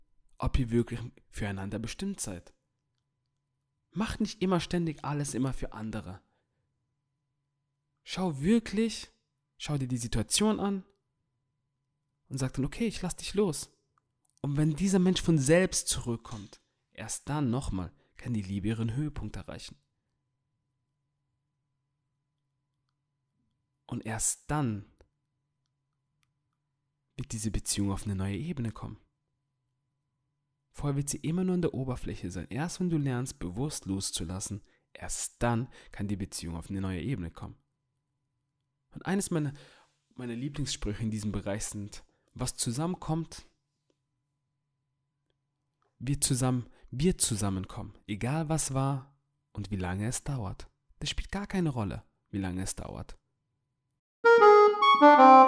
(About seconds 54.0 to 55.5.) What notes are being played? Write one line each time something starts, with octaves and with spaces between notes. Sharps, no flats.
A#4
G#4
C#6
D4
C4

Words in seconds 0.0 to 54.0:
ob ihr wirklich füreinander bestimmt seid. Mach nicht immer ständig alles immer für andere. Schau wirklich, schau dir die Situation an und sag dann, okay, ich lass dich los. Und wenn dieser Mensch von selbst zurückkommt, Erst dann nochmal kann die Liebe ihren Höhepunkt erreichen. Und erst dann wird diese Beziehung auf eine neue Ebene kommen. Vorher wird sie immer nur an der Oberfläche sein. Erst wenn du lernst, bewusst loszulassen, erst dann kann die Beziehung auf eine neue Ebene kommen. Und eines meiner, meiner Lieblingssprüche in diesem Bereich sind, was zusammenkommt, wird zusammen, wird zusammenkommen, egal was war und wie lange es dauert. Das spielt gar keine Rolle, wie lange es dauert.